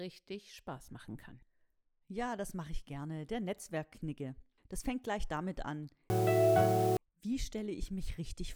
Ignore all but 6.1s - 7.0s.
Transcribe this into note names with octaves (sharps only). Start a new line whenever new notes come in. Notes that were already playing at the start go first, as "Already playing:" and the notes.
Already playing: A2 F#3 F#5
E5
A2 F#3 F#5